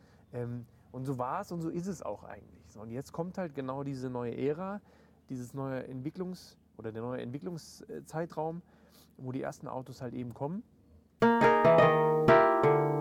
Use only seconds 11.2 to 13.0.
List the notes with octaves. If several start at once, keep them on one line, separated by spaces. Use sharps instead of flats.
A#3
D#4 G#4 A#4
E3
D#3 D#5
E4 F4 G4 A#4
D3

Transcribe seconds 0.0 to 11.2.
Ähm, und so war es und so ist es auch eigentlich. So, und jetzt kommt halt genau diese neue Ära, dieses neue Entwicklungs- oder der neue Entwicklungszeitraum, wo die ersten Autos halt eben kommen.